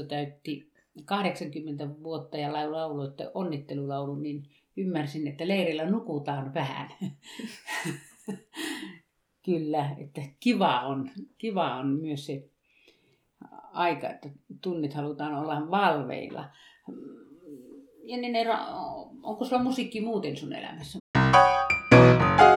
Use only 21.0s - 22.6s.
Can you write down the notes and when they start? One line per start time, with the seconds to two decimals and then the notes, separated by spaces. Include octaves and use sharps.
21.15 C2
21.33 C#5 F#5 G5 B5 C#6 D#6
21.70 D7
21.91 B1 B2 E3 D#5 D7
22.20 F#1 D#6
22.38 F#4 G#4 D#5 F5 F#5 G#5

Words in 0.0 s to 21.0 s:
täytti 80 vuotta ja lauloitte onnittelulaulu, niin ymmärsin, että leirillä nukutaan vähän. Kyllä, että kiva on, kiva on myös se aika, että tunnit halutaan olla valveilla. Jenni Neera, onko sulla musiikki muuten sun elämässä